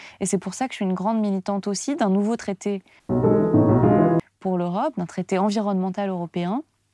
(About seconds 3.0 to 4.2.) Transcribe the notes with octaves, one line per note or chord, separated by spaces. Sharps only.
B1
G#3 A4
E3
A2 D#4
B1
G#3 F4
E3